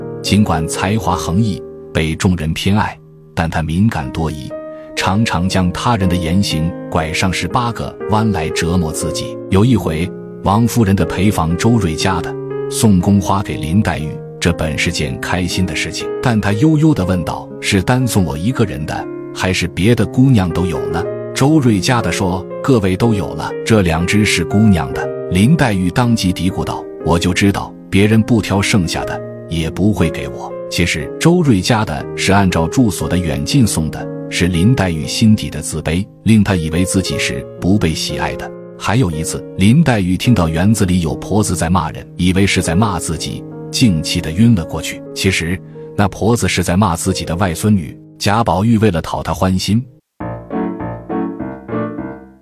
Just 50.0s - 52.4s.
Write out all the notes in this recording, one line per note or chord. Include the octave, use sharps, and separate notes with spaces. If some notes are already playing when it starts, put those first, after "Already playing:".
A#1
A2 F#3 A3 C#4
A#1
A2 F#3 A3 C#4
C2
A#2 F3 A3 D4
C2